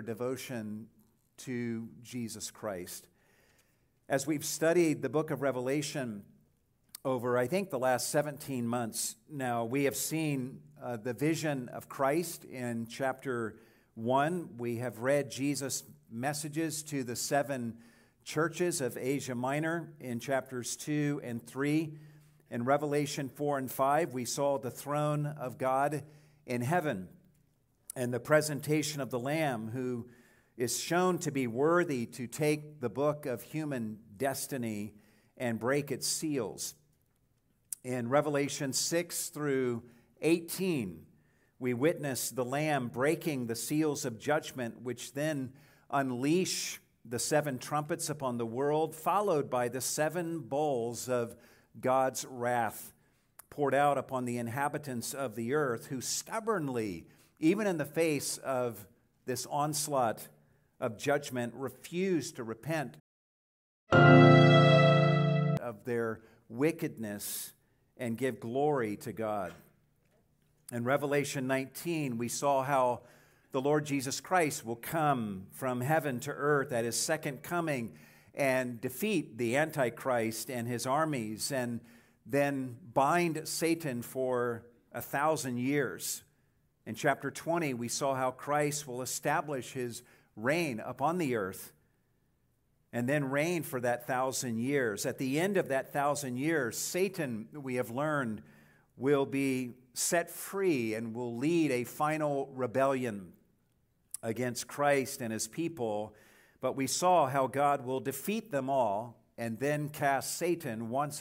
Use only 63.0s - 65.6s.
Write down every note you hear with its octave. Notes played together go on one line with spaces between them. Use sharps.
A#2 D3 F3 C4 E5 F6